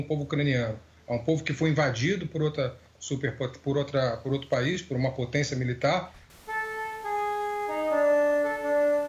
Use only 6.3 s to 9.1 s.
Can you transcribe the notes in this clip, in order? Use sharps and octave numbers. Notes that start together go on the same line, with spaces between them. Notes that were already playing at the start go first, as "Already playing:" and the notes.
A4
G#4
D#4
D4
A4
D4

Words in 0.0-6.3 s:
o povo ucraniano, a um povo que foi invadido por, outra super, por, outra, por outro país, por uma potência militar,